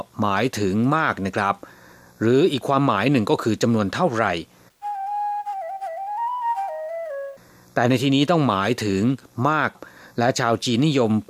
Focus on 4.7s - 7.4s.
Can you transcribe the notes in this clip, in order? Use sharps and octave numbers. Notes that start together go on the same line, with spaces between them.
G#5
G5
G#5
G#5
G5
E5
G5
G5
E5
G5
G#5
A#5
B5
A#5
G5
D#5
E5
D#5
C#5